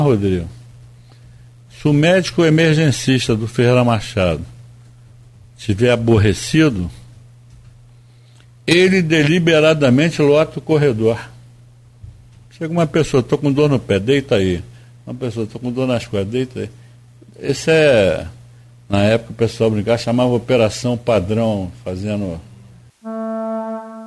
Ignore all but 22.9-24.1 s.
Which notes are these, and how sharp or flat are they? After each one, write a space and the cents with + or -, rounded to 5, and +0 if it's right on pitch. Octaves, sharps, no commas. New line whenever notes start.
A3 +20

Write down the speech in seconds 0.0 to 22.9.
Rodrigo, se o médico emergencista do Ferreira Machado estiver aborrecido, ele deliberadamente lota o corredor. Chega uma pessoa, estou com dor no pé, deita aí. Uma pessoa, estou com dor nas costas, deita aí. Esse é, na época o pessoal brincava, chamava operação padrão, fazendo